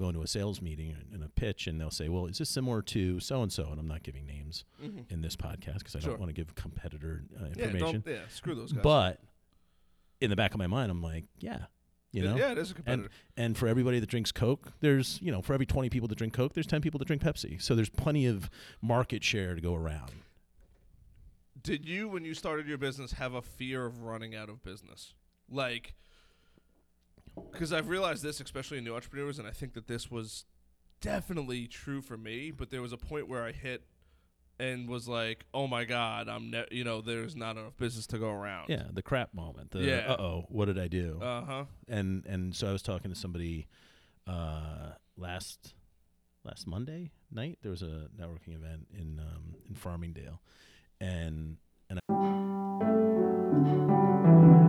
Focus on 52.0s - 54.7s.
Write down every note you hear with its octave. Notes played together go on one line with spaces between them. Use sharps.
G3
A3
F#3
D3
F#3
G3
F#3
E3
D3